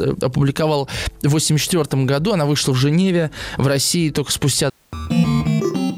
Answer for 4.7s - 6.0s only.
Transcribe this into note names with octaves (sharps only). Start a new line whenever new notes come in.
D#2
E3 F3 A#3
C#2 D3 A#3
D#3 A3
F4 G4
F#3 C4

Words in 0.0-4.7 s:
опубликовал в 1984 году, она вышла в Женеве, в России только спустя